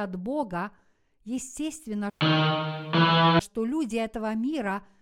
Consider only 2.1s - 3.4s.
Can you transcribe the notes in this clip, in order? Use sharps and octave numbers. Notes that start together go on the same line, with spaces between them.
D#3
E3